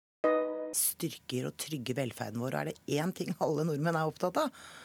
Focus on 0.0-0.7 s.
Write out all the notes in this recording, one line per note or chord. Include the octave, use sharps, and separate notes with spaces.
D#4 B4 D#5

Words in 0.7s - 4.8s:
styrker og trygger velferden vår. Og er det én ting alle nordmenn er opptatt av,